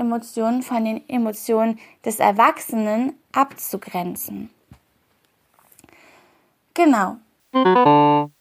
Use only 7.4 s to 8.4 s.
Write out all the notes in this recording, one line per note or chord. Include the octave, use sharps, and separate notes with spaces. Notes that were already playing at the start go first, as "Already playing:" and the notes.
C4
F#3
B3
D3